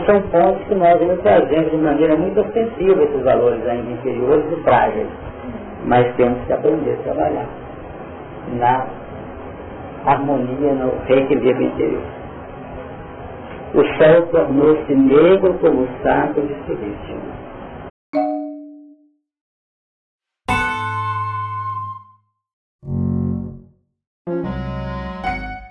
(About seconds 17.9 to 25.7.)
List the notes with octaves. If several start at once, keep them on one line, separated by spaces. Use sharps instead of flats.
D4 D#5 F#5
G#2 B3 A4 F#5 A5 C6
F#1
F3 C#4
C2 F#3 G#3
G#1 F#5 C#7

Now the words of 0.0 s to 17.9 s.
são pontos que nós ainda trazemos de maneira muito ofensiva esses valores ainda inferiores e frágeis. Mas temos que aprender a trabalhar na harmonia, no reequilíbrio interior. O sol tornou-se negro como o saco de silício.